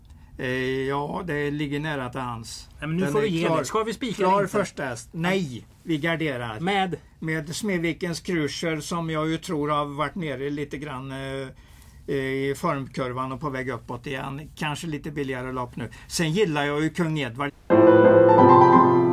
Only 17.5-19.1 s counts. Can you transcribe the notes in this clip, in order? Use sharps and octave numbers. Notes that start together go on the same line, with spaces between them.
A2 F3 C5
B4
A2 F3 C5
A5
C3 F3 G5 B5
A5 C6
G5 B5
C3 F3 A5 C6